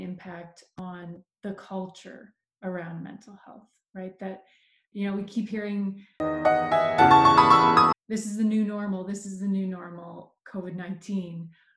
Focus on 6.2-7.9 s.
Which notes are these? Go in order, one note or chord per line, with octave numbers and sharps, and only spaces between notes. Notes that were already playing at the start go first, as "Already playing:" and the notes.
Already playing: E2 D#3 D#5
D#5 F#5
E5 G#5
E2 C#3 E3 F#5 A5
A5 C#6
A5 C#6
B5 D#6
C#6 E6
D#6